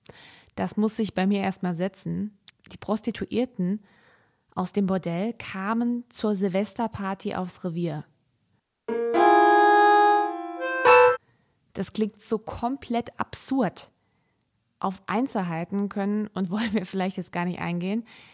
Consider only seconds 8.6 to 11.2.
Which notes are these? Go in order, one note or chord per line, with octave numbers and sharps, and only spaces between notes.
A#3
E4 F4 G#4 G5
C5
B4 A5 C#6 E6